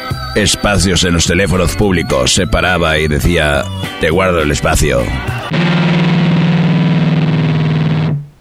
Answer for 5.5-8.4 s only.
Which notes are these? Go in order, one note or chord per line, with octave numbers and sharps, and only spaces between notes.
D#2 F3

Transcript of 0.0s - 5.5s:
espacios en los teléfonos públicos. Se paraba y decía, te guardo el espacio.